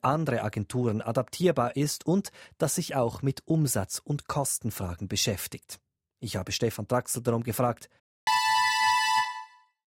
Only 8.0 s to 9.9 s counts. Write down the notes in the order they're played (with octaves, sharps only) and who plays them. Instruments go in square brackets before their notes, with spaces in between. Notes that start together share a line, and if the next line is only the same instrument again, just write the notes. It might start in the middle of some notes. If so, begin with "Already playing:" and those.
[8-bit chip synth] A5 B5